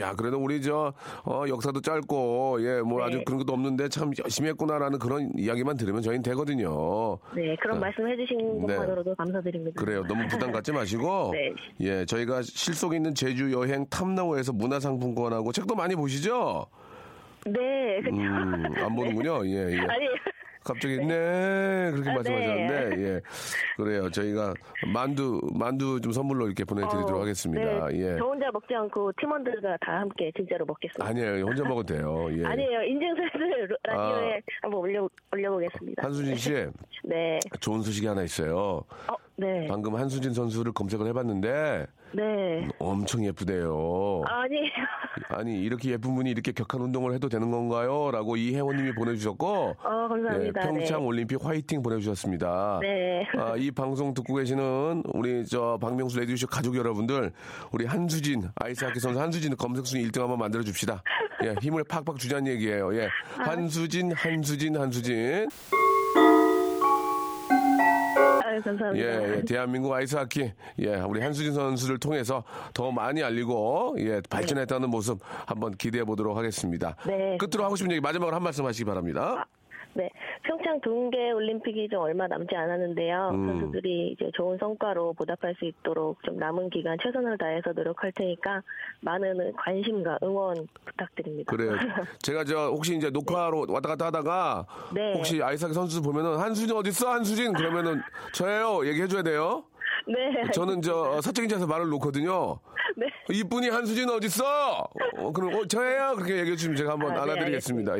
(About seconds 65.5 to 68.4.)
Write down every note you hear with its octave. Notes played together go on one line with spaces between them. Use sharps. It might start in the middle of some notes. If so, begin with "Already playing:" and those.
G4 A4
D#4 F4 F#4 A4 F5 D#6
G#5 C#6
C#4 F#5
F5 A5 A#5
G4 G#4 A#4 C5 C#5 G#5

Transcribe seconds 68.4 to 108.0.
아유, 감사합니다. 예, 예, 대한민국 아이스하키, 예, 우리 한수진 선수를 통해서 더 많이 알리고 예, 발전했다는 모습 한번 기대해 보도록 하겠습니다. 네. 끝으로 하고 싶은 얘기 마지막으로 한 말씀 하시기 바랍니다. 네. 평창 동계 올림픽이 좀 얼마 남지 않았는데요. 음. 선수들이 이제 좋은 성과로 보답할 수 있도록 좀 남은 기간 최선을 다해서 노력할 테니까 많은 관심과 응원 부탁드립니다. 그래요. 제가 저 혹시 이제 녹화로 왔다 갔다 하다가 네. 혹시 아이스하키 선수 보면은 한수진 어디 있어? 한수진 그러면은 저예요. 얘기해 줘야 돼요. 네. 저는 저 사적인 자에서 말을 놓거든요. 네. 이분이 한수진 어디 있어? 어, 그럼 어, 저예요. 그렇게 얘기해 주시면 제가 한번 아, 네, 알아드리겠습니다.